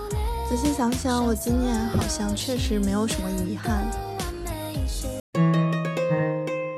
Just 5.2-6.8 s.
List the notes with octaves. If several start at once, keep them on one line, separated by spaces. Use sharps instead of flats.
E3 C#5
D#5
D#5
C#5
C5
D#3
C5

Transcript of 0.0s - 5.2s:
仔细想想，我今年好像确实没有什么遗憾，